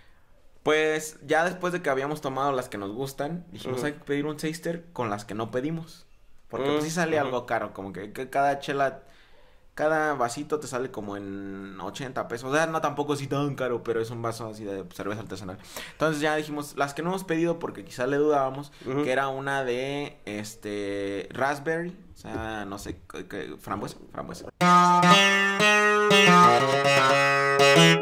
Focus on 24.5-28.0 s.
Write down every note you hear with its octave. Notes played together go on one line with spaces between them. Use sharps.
F3
F3
G3
G#3
G3
F3
A#2
C3
C#3
C#3
C3
C#3
C#3
E3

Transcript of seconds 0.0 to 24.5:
Pues ya después de que habíamos tomado las que nos gustan, dijimos hay que pedir un taster con las que no pedimos. Porque Mm, pues sí sale algo caro, como que, que cada chela, cada vasito te sale como en 80 pesos. O sea, no tampoco así tan caro, pero es un vaso así de cerveza artesanal. Entonces ya dijimos, las que no hemos pedido porque quizá le dudábamos, que era una de este raspberry, o sea, no sé, frambuesa, frambuesa.